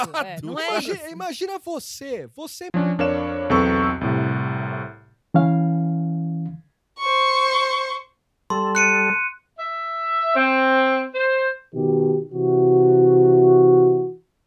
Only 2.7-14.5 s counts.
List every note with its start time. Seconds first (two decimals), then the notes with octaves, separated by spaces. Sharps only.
2.74 F3 C#4 D4
2.98 F2 D4 A#4 C#5 F5 E7
3.50 B1 E2 C4 A4 B4 C#6
4.01 C2 A2 C3
5.34 E3 C#4 F5
6.99 C5 C#6
8.50 G3 A4 C6
8.75 F#6 C#7 D#7
9.59 E5
10.35 C4
11.14 C5
11.74 B2 D#3 G4
12.32 C3 E3 F#4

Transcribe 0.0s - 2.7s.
É, adequado. não é Imagina, isso. imagina você, você